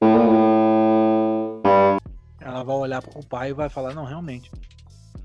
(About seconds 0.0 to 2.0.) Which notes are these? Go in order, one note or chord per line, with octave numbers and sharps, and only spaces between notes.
A2
A#2
A2
G2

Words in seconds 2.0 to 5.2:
Ela vai olhar para o pai e vai falar: "Não, realmente,